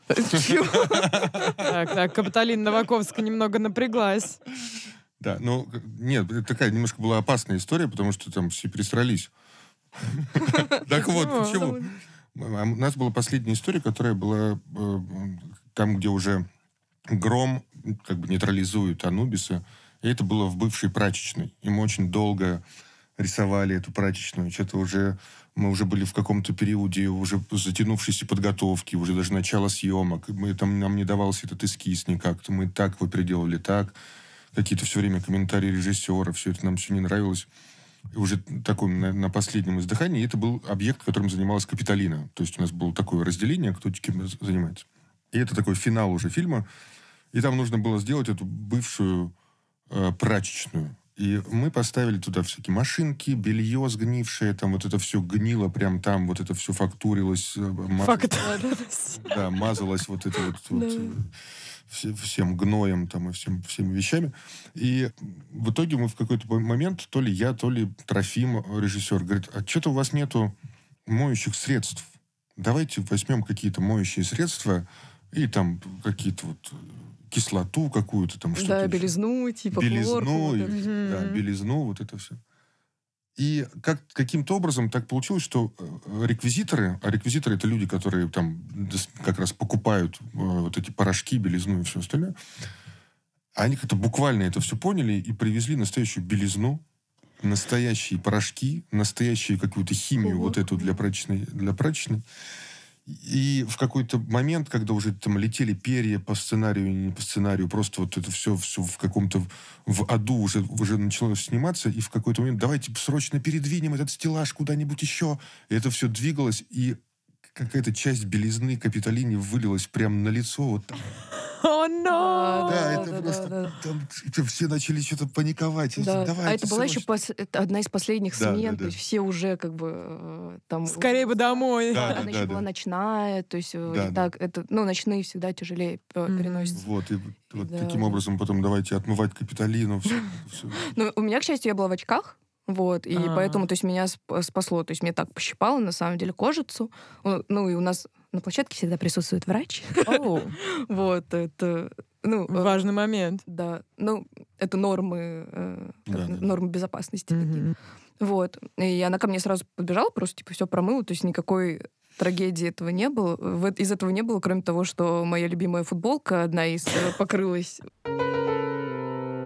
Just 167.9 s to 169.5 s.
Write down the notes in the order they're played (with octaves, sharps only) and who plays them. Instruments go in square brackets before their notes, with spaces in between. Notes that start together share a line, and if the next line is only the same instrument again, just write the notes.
[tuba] C#3 [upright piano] A#4
[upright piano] B4
A#4
A4
[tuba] C3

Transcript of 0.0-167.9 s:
Так, так, Капиталина Новаковская немного напряглась. Да, ну, нет, это такая немножко была опасная история, потому что там все пересрались. Так вот, Почему? почему? А У нас была последняя история, которая была э, там, где уже гром как бы нейтрализует Анубиса. И это было в бывшей прачечной. И мы очень долго рисовали эту прачечную. Что-то уже мы уже были в каком-то периоде уже затянувшейся подготовки, уже даже начало съемок. Мы, там, нам не давался этот эскиз никак. Мы так вы приделали, так. Какие-то все время комментарии режиссера. Все это нам все не нравилось. И уже такой на, на последнем издыхании. Это был объект, которым занималась Капитолина. То есть у нас было такое разделение, кто чем занимается. И это такой финал уже фильма. И там нужно было сделать эту бывшую э, прачечную. И мы поставили туда всякие машинки, белье сгнившее, там вот это все гнило прям там, вот это все фактурилось. э, мазалось. Факт. Да, мазалось вот это вот, вот, э, все- всем гноем там и всем, всеми вещами. И в итоге мы в какой-то момент, то ли я, то ли Трофим, режиссер, говорит, а что-то у вас нету моющих средств. Давайте возьмем какие-то моющие средства и там какие-то вот э, кислоту какую-то там что-то. Да, еще. белизну, типа белизну, хлорку. и-. Мгм. да, белизну, вот это все. И как, каким-то образом так получилось, что э, реквизиторы, а реквизиторы это люди, которые там как раз покупают э, вот эти порошки, белизну и все остальное, они как-то буквально это все поняли и привезли настоящую белизну, настоящие порошки, настоящую какую-то химию Ого. вот эту для прачечной, для прачечной. И в какой-то момент, когда уже там летели перья по сценарию не по сценарию, просто вот это все, все в каком-то в аду уже, уже начало сниматься, и в какой-то момент давайте срочно передвинем этот стеллаж куда-нибудь еще. И это все двигалось, и какая-то часть белизны Капитолини вылилась прямо на лицо. Вот там. О, но! Да, Да, это да, просто... да. Там все начали что-то паниковать. Да. Давайте а это была еще пос- это одна из последних смен, то есть все уже как бы э, там... Скорее бы домой. Да, Она да, еще да, была ночная, то есть э, так это, ну ночные всегда тяжелее переносятся. Вот, и вот, таким образом потом давайте отмывать Капитолину. Все, Ну, у меня, к счастью, я была в очках, Вот, и А. поэтому, то есть, меня сп- спасло. То есть, мне так пощипало, на самом деле, кожицу. Ну, и у нас на площадке всегда присутствует врач. Оу, Вот, это, ну, э, важный момент. да, ну, это нормы, э, как Да, да, да. нормы безопасности. такие. Мгм. Вот. И она ко мне сразу подбежала, просто, типа, все промыла, то есть никакой трагедии этого не было. В- Из этого не было, кроме того, что моя любимая футболка, одна из, э, покрылась